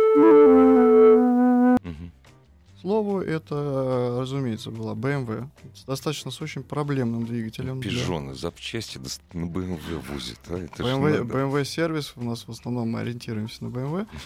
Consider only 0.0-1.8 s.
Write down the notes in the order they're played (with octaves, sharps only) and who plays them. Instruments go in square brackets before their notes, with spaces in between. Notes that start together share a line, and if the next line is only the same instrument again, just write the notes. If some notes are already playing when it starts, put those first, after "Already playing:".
Already playing: [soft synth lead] A4
[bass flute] D4
E4
D4
C4
B3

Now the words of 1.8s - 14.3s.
Мгм. Слову, это, разумеется, была BMW с достаточно с очень проблемным двигателем. для- Пижоны, запчасти дос- на БМВ возят. а, это BMW. BMW сервис у нас в основном мы ориентируемся на BMW,